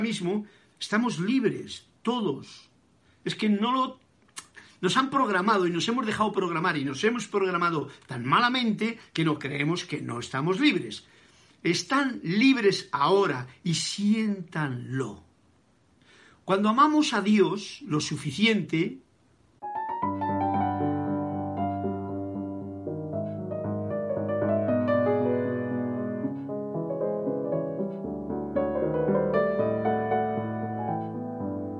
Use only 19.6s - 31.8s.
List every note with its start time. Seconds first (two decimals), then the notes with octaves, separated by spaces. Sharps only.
19.62 G#5
19.75 A5
19.89 A#5
20.02 G2 B5
20.21 A5
20.29 G2
20.41 G5
20.54 G2 G5
20.60 F#5
20.80 D3
21.06 G2
21.32 G2
21.57 G2 F5
21.84 G3
22.09 G2
22.35 G2
22.61 G2
22.87 D#3
23.13 G#2 E5
23.38 F#3
23.51 D#5
23.64 G#2
23.90 G#2 D5
24.09 C#5
24.17 G#2
24.29 D5
24.42 G#2
24.49 E5
24.68 B2 D#5
24.88 D5
24.94 B2
25.06 G#4
25.20 B2
25.26 B4
25.45 B2
25.71 B2
25.97 G#3
26.23 C#3
26.49 G#3
26.74 E3
26.90 C#5
27.01 G#3 C5
27.26 C#3 B4
27.44 D5
27.52 E3 C#5
27.78 G3 C#5
28.04 D2
28.30 D2
28.55 D2 C#5
28.75 C5
28.82 D#3
28.94 B4
29.08 G3
29.15 C5
29.34 A3 D5
29.59 A2 D#5
29.85 A3 F#5
30.11 A3 F#5
30.37 A2
30.63 A2
30.78 G#5
30.88 E3 G5
31.14 B3
31.40 G2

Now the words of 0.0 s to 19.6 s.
mismo, estamos libres, todos. Es que no lo nos han programado y nos hemos dejado programar y nos hemos programado tan malamente que no creemos que no estamos libres. Están libres ahora y siéntanlo. Cuando amamos a Dios lo suficiente,